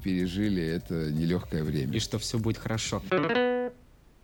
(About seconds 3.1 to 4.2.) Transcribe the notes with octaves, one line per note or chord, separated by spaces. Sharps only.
F#3
D3
E3
A#3
B3